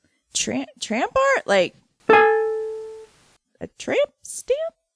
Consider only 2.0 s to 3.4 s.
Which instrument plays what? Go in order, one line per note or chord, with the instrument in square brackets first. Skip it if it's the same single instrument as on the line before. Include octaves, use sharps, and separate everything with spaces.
[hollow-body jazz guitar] A4 G#5